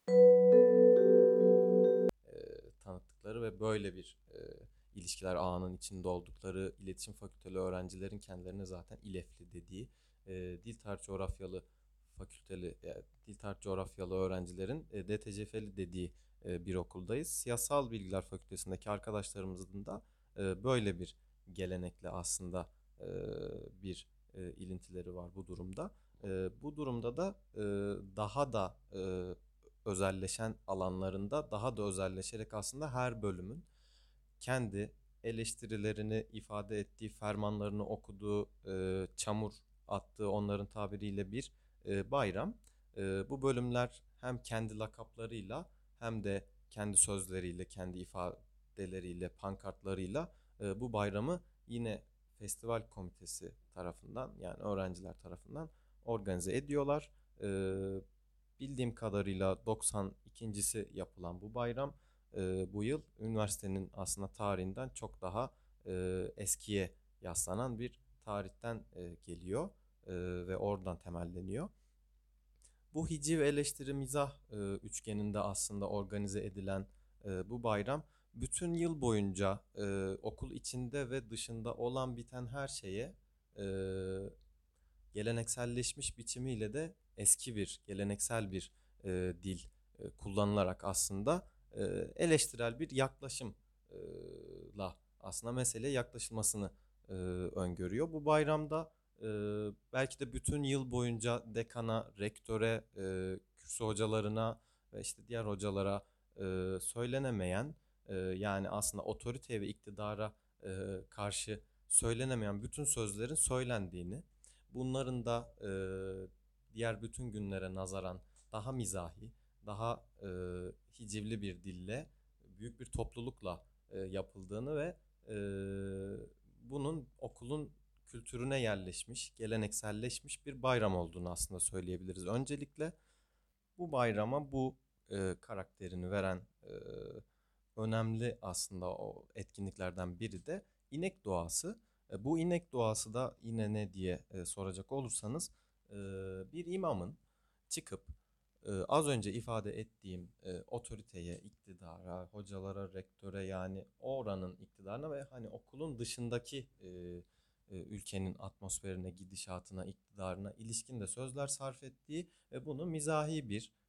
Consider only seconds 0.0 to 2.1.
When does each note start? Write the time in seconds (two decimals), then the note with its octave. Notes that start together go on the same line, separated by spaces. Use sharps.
0.08 F#3 B4
0.52 B3 A4
0.96 F#4 G4
1.40 F#3
1.84 F#3 G4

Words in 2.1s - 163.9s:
e, tanıttıkları ve böyle bir e, ilişkiler ağının içinde oldukları iletişim fakülteli öğrencilerin kendilerine zaten İLEF'li dediği e, dil tarih coğrafyalı fakülteli yani dil tarih coğrafyalı öğrencilerin e, DTCF'li dediği e, bir okuldayız. Siyasal Bilgiler Fakültesindeki arkadaşlarımızın da e, böyle bir gelenekle aslında e, bir e, ilintileri var bu durumda. E, bu durumda da e, daha da e, özelleşen alanlarında daha da özelleşerek aslında her bölümün kendi eleştirilerini ifade ettiği, fermanlarını okuduğu, e, çamur attığı onların tabiriyle bir e, bayram. E, bu bölümler hem kendi lakaplarıyla hem de kendi sözleriyle, kendi ifadeleriyle, pankartlarıyla e, bu bayramı yine festival komitesi tarafından yani öğrenciler tarafından organize ediyorlar. E, bildiğim kadarıyla 92.si yapılan bu bayram e, bu yıl üniversitenin aslında tarihinden çok daha e, eskiye yaslanan bir tarihten e, geliyor e, ve oradan temelleniyor. Bu hiciv eleştiri mizah e, üçgeninde aslında organize edilen e, bu bayram bütün yıl boyunca e, okul içinde ve dışında olan biten her şeye e, gelenekselleşmiş biçimiyle de eski bir, geleneksel bir e, dil e, kullanılarak aslında e, eleştirel bir yaklaşımla aslında meseleye yaklaşılmasını e, öngörüyor. Bu bayramda e, belki de bütün yıl boyunca dekana, rektöre, e, kürsü hocalarına ve işte diğer hocalara e, söylenemeyen e, yani aslında otorite ve iktidara e, karşı söylenemeyen bütün sözlerin söylendiğini, bunların da e, diğer bütün günlere nazaran daha mizahi, daha e, hicivli bir dille, büyük bir toplulukla e, yapıldığını ve e, bunun okulun kültürüne yerleşmiş, gelenekselleşmiş bir bayram olduğunu aslında söyleyebiliriz. Öncelikle bu bayrama bu e, karakterini veren e, önemli aslında o etkinliklerden biri de inek doğası. E, bu inek doğası da yine ne diye e, soracak olursanız e, bir imamın çıkıp e, az önce ifade ettiğim e, otoriteye, iktidara, hocalara, rektöre yani oranın iktidarına ve hani okulun dışındaki e, ülkenin atmosferine, gidişatına, iktidarına ilişkin de sözler sarf ettiği ve bunu mizahi bir